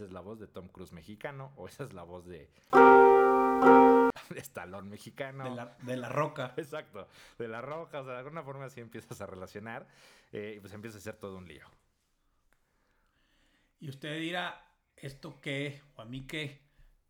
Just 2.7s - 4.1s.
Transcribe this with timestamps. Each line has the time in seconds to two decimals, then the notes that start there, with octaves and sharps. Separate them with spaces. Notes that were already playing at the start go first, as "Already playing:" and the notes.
2.73 C4 G4 A#4
3.62 C4 G4 A#4